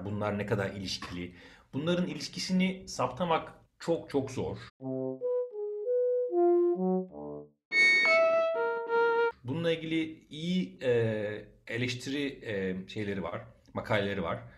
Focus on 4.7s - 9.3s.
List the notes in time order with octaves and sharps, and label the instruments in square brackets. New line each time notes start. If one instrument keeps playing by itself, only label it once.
[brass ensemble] C3
B4
G#4
B4
F4
F#3
D2
[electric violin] A#6 C#7
E5
A#4
A#4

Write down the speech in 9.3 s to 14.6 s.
Bununla ilgili iyi e, eleştiri e, şeyleri var, makaleleri var.